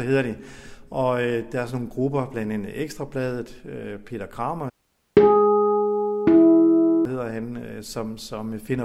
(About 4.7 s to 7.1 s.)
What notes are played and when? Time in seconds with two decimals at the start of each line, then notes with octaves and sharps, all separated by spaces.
5.17 G#4
6.27 E4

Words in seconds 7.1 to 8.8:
hedder han, øh, som, som finder